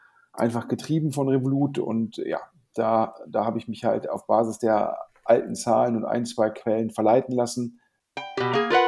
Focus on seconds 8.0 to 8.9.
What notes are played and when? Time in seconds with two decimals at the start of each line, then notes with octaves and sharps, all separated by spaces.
8.17 G5
8.37 B2 G4
8.53 A#3 G#4
8.70 F4 A#4 B4 F#5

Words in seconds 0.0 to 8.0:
einfach getrieben von Revolut und ja, da, da habe ich mich halt auf Basis der alten Zahlen und ein, zwei Quellen verleiten lassen.